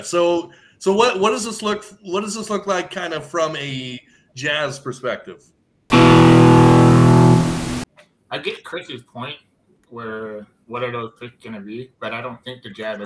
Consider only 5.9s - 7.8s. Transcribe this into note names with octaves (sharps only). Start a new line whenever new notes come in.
B2 E3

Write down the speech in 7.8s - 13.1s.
I get Chris's point where what are those picks going to be, but I don't think the Jazz are